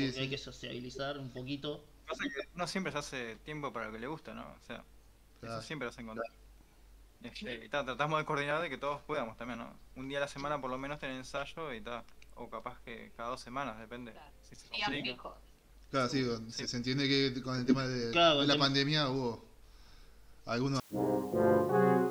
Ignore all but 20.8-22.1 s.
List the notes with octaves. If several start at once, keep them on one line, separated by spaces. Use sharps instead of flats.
C2 G#2
D2 G2 B2 F3
C3 F#3 C4 F#4 G#4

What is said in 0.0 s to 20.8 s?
porque sí. hay que sociabilizar un poquito. Pasa que uno siempre se hace tiempo para lo que le gusta, ¿no? O sea, Claro. eso siempre lo hacen encontrar. Este, y ta, tratamos de coordinar de que todos podamos también, ¿no? Un día a la semana por lo menos tener ensayo y tal. O capaz que cada dos semanas, depende. Claro. Si se. Claro, sí, se, entiende que con el tema de, Claro, de la pandemia hubo algunos